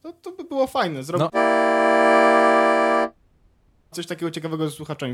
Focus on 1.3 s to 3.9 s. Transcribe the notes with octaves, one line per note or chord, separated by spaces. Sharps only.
A#3 E4 G4 D5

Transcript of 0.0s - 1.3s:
To, to by było fajne, zrobić No.